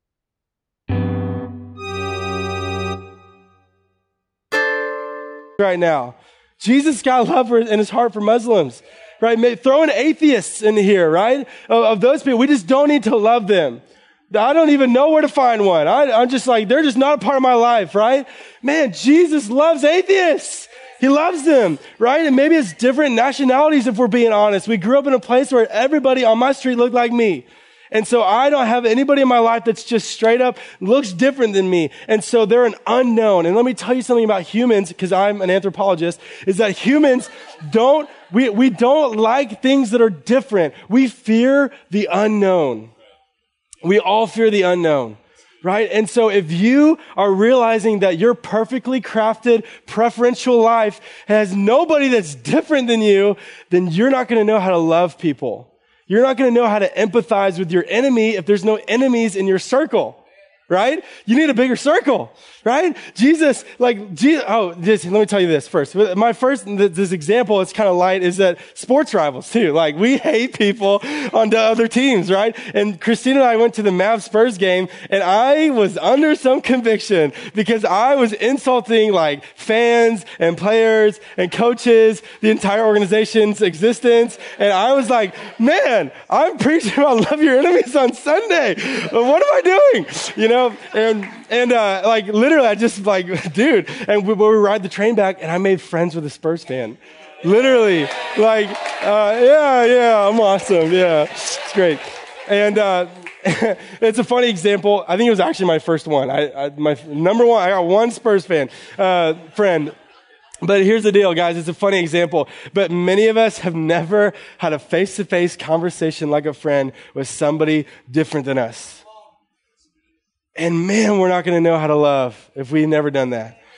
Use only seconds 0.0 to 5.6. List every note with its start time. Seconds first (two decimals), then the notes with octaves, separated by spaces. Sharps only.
0.89 G2 C3 F3 B3
1.77 F#2 G4 D#6
4.52 D4 A4 C5 D5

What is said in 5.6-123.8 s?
right now. Jesus got love in his heart for Muslims right? Throwing atheists in here, right? Of, of, those people, we just don't need to love them. I don't even know where to find one. I, I'm just like, they're just not a part of my life, right? Man, Jesus loves atheists. He loves them, right? And maybe it's different nationalities if we're being honest. We grew up in a place where everybody on my street looked like me. And so I don't have anybody in my life that's just straight up looks different than me. And so they're an unknown. And let me tell you something about humans, because I'm an anthropologist, is that humans don't, we, we don't like things that are different. We fear the unknown. We all fear the unknown right? And so if you are realizing that your perfectly crafted preferential life has nobody that's different than you, then you're not going to know how to love people. You're not going to know how to empathize with your enemy if there's no enemies in your circle right? You need a bigger circle, right? Jesus, like, Jesus, oh, let me tell you this first. My first, this example, it's kind of light, is that sports rivals too. Like, we hate people on the other teams, right? And Christina and I went to the Mavs Spurs game, and I was under some conviction because I was insulting like fans and players and coaches, the entire organization's existence. And I was like, man, I'm preaching about love your enemies on Sunday. What am I doing? You know, know, and and uh, like literally, I just like, dude. And we, we ride the train back, and I made friends with a Spurs fan. Literally, like, uh, yeah, yeah, I'm awesome. Yeah, it's great. And uh, it's a funny example. I think it was actually my first one. I, I my number one. I got one Spurs fan uh, friend. But here's the deal, guys. It's a funny example. But many of us have never had a face to face conversation like a friend with somebody different than us. And man, we're not going to know how to love if we've never done that.